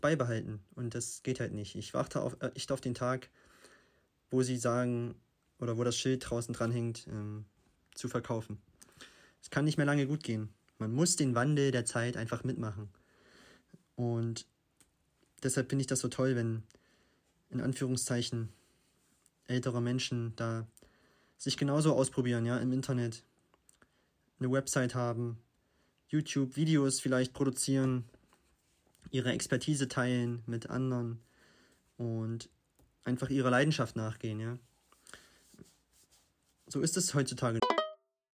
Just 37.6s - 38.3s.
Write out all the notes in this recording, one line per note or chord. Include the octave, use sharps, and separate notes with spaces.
B4
E4
D#5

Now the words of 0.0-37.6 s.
beibehalten. Und das geht halt nicht. Ich warte auf, äh, ich auf den Tag, wo sie sagen, oder wo das Schild draußen dran hängt, ähm, zu verkaufen. Es kann nicht mehr lange gut gehen. Man muss den Wandel der Zeit einfach mitmachen. Und deshalb finde ich das so toll, wenn in Anführungszeichen ältere Menschen da sich genauso ausprobieren, ja, im Internet. Eine Website haben, YouTube-Videos vielleicht produzieren, ihre Expertise teilen mit anderen und einfach ihrer Leidenschaft nachgehen, ja. So ist es heutzutage